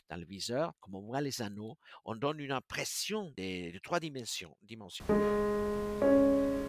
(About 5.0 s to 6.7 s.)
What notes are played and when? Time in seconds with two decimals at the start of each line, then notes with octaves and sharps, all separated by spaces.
5.09 G#3
6.02 C#4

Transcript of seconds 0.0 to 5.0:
viseur. Comme on voit les anneaux, on donne une impression de, trois dimensions.